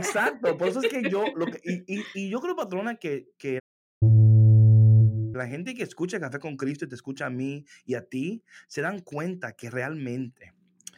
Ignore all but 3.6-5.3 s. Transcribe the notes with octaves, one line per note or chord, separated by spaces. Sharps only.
A2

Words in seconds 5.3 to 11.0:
la gente que escucha Café con Cristo y te escucha a mí y a ti, se dan cuenta que realmente